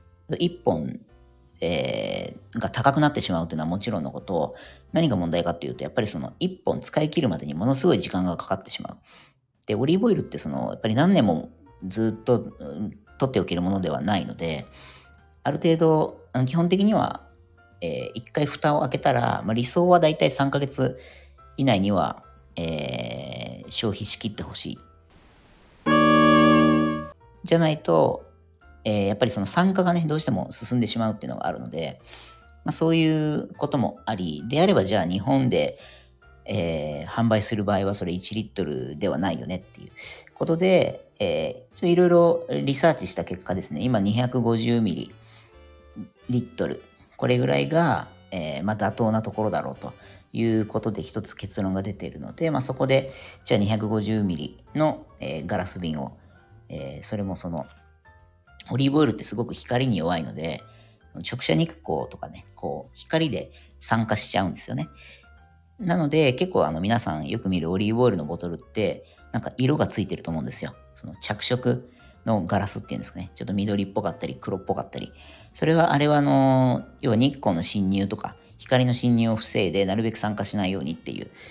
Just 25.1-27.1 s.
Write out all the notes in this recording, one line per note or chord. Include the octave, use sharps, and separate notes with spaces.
D#2 C#5 D5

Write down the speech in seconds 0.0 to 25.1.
1本、えー、が高くなってしまうというのはもちろんのこと、何が問題かっていうと、やっぱりその1本使い切るまでにものすごい時間がかかってしまう。で、オリーブオイルってその、やっぱり何年もずっと取っておけるものではないので、ある程度、基本的には、えー、1回蓋を開けたら、まあ、理想はだいたい3ヶ月 以内には、えー、消費しきってほしい。